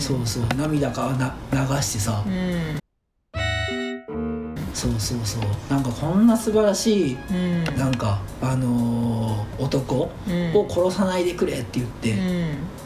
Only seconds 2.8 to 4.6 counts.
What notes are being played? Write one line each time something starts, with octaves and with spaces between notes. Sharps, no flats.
D#2 G#2 E5 F#5 A#6
B3 G4
D#2 A4